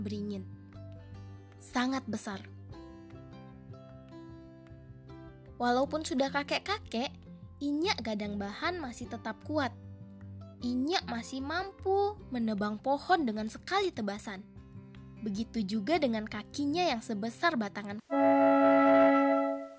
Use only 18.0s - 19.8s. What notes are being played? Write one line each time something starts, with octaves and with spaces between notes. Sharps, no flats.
C#4 E5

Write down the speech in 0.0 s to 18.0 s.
beringin sangat besar. Walaupun sudah kakek-kakek, Inyak gadang bahan masih tetap kuat. Inyak masih mampu menebang pohon dengan sekali tebasan. Begitu juga dengan kakinya yang sebesar batangan